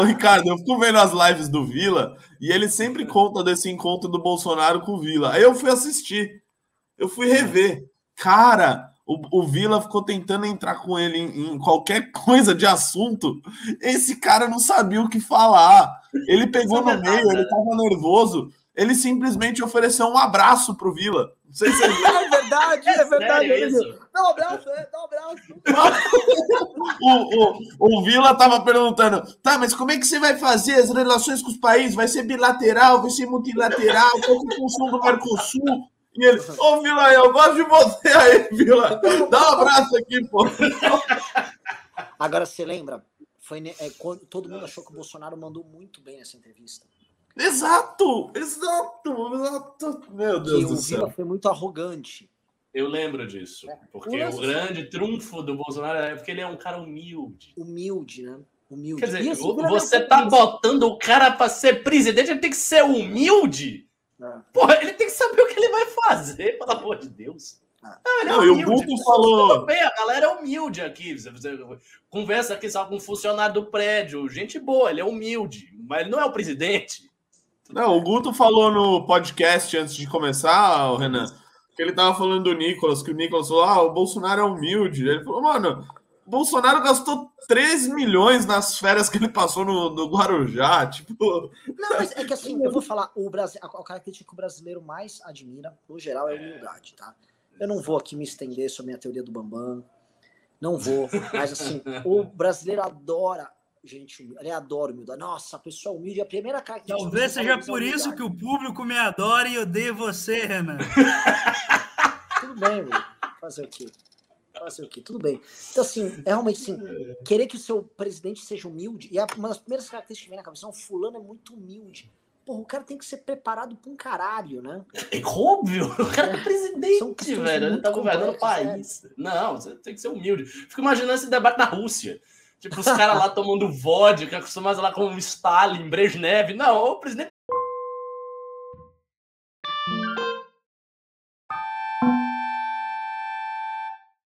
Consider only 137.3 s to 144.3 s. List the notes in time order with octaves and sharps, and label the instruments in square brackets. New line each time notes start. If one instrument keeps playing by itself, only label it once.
[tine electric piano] B4 C6
[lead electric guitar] D5
[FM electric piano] F3 A3
F6 G6
[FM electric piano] A#4 [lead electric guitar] C5
[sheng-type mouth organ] G5 A5 [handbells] D#6
[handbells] B3 C6